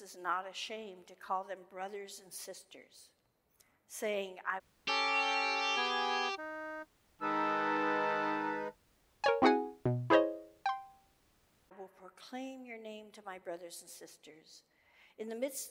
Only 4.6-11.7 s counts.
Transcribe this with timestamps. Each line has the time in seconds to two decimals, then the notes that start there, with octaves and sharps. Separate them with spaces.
4.88 C#4 G4 A4
5.77 B3 G#4 G#5
6.38 D#4
7.22 D#3 G#3 D#4 B4 A5 E6
9.24 A#4 C#5 G#5
9.42 C4 E4 F#4 G#4 F#5 G#5
9.86 B2
10.10 E4 G#4 C5 C#5 D#5
10.66 G5 C6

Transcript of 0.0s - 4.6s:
is not ashamed to call them brothers and sisters, saying, I